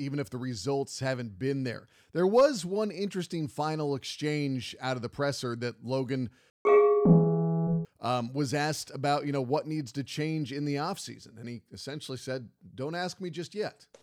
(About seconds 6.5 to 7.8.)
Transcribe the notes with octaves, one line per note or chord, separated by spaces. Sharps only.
G4 G#4 F5
E3